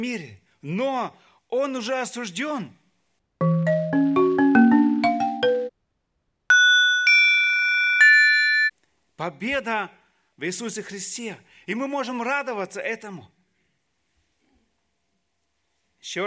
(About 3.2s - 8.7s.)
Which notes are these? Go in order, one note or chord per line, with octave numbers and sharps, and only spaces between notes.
E3
D#5
C#4
F#4
C#4
A#3
D4
F5
G5
B4
F#6
D7
A6